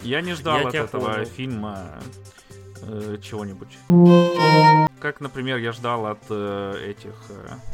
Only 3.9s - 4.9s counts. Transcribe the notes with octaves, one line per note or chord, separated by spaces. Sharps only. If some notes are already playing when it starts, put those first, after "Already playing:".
Already playing: F3
C5
D#3 A#4